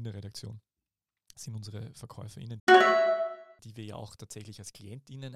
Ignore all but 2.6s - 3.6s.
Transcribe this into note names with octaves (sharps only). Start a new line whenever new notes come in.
F#4
C#5
E5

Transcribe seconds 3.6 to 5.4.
die wir ja auch tatsächlich als KlientInnen